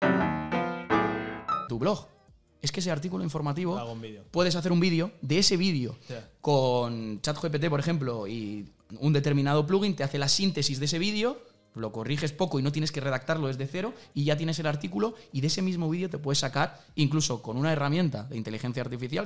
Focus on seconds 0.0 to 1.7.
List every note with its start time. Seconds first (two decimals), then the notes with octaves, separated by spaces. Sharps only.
0.02 F#2 A2 C3 F#3 G3
0.20 D#2
0.52 F3 B3 F4
0.90 B1 A2 G#4 D6
1.48 D#6 E6